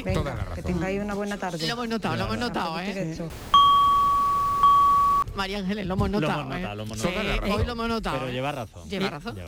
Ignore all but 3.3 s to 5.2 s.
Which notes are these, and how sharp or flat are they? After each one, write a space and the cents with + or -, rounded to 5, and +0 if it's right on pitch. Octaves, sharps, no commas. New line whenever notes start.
C#6 +35
C#6 +35